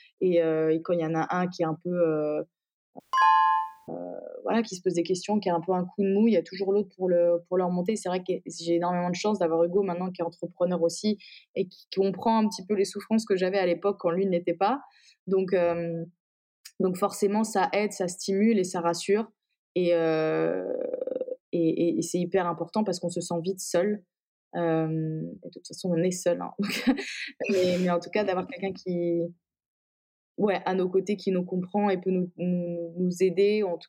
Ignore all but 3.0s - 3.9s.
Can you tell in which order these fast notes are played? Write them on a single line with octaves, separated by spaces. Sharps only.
C6 G#6 A5